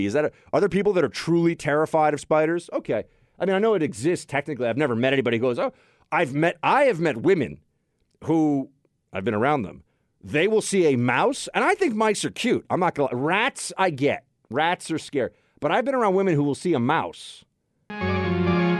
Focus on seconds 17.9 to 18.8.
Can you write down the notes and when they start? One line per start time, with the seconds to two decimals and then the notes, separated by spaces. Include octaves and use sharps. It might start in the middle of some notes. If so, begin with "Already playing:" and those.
Already playing: G#3
18.01 F#2 C#5
18.09 D5
18.16 C#5
18.24 F3
18.46 G#3 D5
18.59 C#5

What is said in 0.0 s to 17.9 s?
Is that a, are there people that are truly terrified of spiders? Okay, I mean, I know it exists technically. I've never met anybody who goes, "Oh, I've met I have met women who I've been around them. They will see a mouse, and I think mice are cute. I'm not gonna rats. I get rats are scary, but I've been around women who will see a mouse,